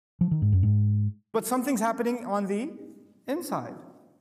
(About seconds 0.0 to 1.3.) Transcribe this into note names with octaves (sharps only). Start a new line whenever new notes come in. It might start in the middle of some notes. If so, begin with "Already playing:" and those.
F3
D#3
G#2
F#2
G#2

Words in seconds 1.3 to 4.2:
but something's happening on the inside.